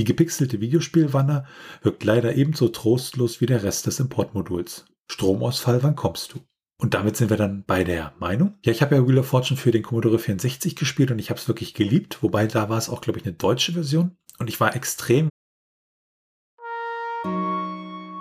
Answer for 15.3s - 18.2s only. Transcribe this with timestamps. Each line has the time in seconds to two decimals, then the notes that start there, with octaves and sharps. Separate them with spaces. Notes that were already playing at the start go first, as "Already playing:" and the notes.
16.61 A#4
17.24 F#3 D#4 C#6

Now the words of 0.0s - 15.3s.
gepixelte Videospielwanne wirkt leider ebenso trostlos wie der Rest des Importmoduls. Stromausfall, wann kommst du? Und damit sind wir dann bei der Meinung. Ja, ich habe ja Wheel of Fortune für den Commodore 64 gespielt und ich habe es wirklich geliebt, wobei da war es auch, glaube ich, eine deutsche Version. Und ich war extrem